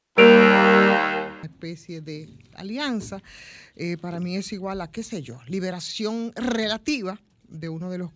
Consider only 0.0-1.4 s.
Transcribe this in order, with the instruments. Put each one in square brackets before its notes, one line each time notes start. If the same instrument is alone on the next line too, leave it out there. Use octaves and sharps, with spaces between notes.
[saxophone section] D#2 [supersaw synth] G3 A#3 [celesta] A#4 D7 F7